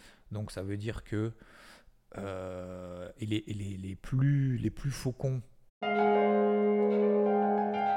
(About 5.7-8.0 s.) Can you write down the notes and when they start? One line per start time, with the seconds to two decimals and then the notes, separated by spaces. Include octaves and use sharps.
5.83 G#3 D#5 F5
5.99 F#5 G#5
6.15 C5 D5
6.79 B4 C#5
7.02 C5 D5
7.26 F5 G5
7.42 F#5 G#5
7.58 F#5 G#5
7.74 F5 G5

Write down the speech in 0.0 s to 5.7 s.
Donc ça veut dire que euh, les, plus, les plus faucons